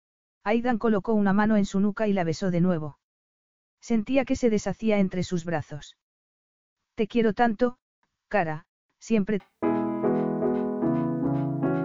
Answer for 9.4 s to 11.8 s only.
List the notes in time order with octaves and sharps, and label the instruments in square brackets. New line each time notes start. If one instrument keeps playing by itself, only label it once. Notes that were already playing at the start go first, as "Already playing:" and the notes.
[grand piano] B2 G#3 E4 G#4
E3 G#3 B3 F#4
G#3 B3 F#4
C#3 E3 B3 E4
C#3 E3 C#4
E3 C#4 F#4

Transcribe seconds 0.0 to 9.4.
Aidan colocó una mano en su nuca y la besó de nuevo. Sentía que se deshacía entre sus brazos. Te quiero tanto, cara, siempre